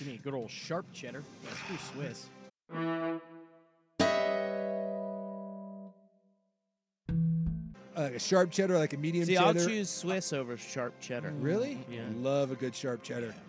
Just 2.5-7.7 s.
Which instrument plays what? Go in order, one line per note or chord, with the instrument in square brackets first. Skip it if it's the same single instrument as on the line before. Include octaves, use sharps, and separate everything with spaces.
[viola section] E3
[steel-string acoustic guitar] G3 B4 C#5 D#5 E5
[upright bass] E3
A3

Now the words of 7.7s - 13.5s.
Uh, like a sharp cheddar, like a medium See, I'll choose Swiss over sharp cheddar. Really? Yeah. Love a good sharp cheddar.